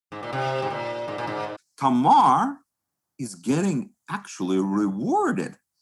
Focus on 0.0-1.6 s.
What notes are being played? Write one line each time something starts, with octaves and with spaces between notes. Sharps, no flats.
G#2
A#2
C3
G#2
A#2
G#2
A#2
G#2